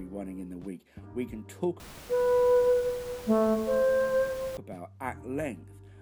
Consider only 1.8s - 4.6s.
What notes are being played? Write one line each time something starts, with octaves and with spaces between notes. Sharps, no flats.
B4
A3
C5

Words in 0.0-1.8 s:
running in the week, we can talk